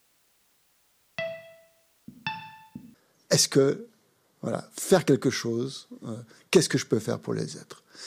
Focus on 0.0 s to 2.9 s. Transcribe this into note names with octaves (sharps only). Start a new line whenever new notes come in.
E5
A5